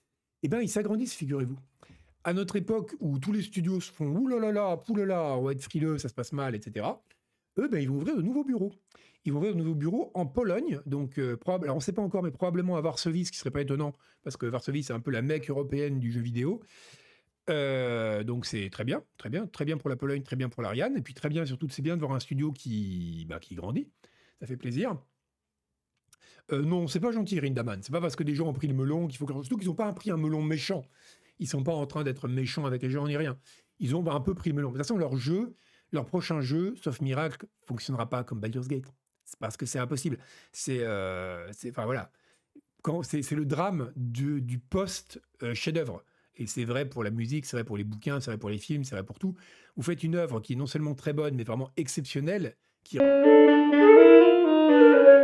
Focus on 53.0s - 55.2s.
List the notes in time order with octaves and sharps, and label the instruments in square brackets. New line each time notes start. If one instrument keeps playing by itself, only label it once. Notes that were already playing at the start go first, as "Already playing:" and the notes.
Already playing: [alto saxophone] C#4
[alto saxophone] D4 [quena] A4
[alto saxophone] D4
D4
[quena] G#4
A4
[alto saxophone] E4 [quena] A#4
[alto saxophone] F4
D#4
[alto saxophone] D4 [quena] B4
[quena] A#4
[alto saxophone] C#4 [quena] B4
[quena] C#5